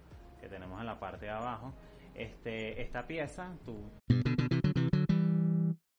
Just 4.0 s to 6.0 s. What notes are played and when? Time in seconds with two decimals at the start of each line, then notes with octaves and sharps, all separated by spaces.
4.10 G2 B2
4.25 B2 D3
4.38 B2 D3
4.51 C3 E3
4.64 D3 F#3
4.76 C3 E3
4.93 D3 F#3
5.09 E3 G3